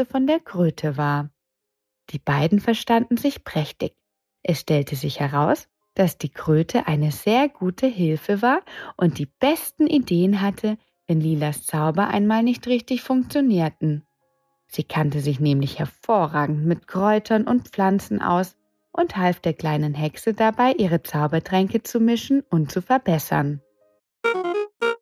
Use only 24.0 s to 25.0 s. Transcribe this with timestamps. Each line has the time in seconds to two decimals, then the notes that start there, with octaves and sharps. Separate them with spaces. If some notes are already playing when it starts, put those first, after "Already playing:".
24.25 A#4
24.34 F#4
24.44 F4
24.53 G#4
24.82 A#4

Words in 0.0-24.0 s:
von der Kröte war. Die beiden verstanden sich prächtig. Es stellte sich heraus, dass die Kröte eine sehr gute Hilfe war und die besten Ideen hatte, wenn Lilas Zauber einmal nicht richtig funktionierten. Sie kannte sich nämlich hervorragend mit Kräutern und Pflanzen aus und half der kleinen Hexe dabei, ihre Zaubertränke zu mischen und zu verbessern.